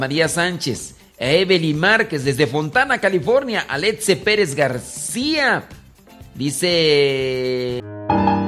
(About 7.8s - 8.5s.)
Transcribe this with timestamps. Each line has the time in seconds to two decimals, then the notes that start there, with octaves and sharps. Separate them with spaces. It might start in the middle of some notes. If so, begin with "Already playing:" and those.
Already playing: G#2
8.09 G2 E3 G3 A#3 G#5
8.18 A5
8.27 G#5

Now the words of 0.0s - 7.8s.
María Sánchez, a Evelyn Márquez desde Fontana, California, a Letze Pérez García. Dice,